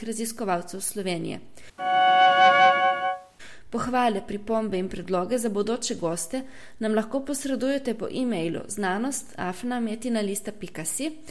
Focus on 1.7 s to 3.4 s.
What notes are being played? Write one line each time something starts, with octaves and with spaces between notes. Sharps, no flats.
C#5 F#5